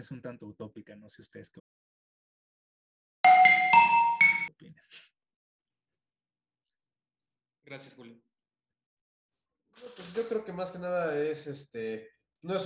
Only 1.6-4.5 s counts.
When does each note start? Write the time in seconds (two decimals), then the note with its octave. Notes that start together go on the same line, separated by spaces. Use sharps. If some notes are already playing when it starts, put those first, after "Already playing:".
3.25 F#5
3.45 C7
3.73 A#5
4.21 C#7